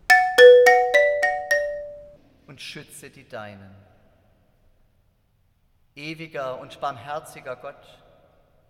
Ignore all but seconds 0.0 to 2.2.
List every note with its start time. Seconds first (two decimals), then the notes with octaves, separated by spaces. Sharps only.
0.10 F#5 A6
0.38 B4 A6
0.66 F#5 A#6
0.94 D5 B6
1.23 F#5 A#6
1.51 D5 A#6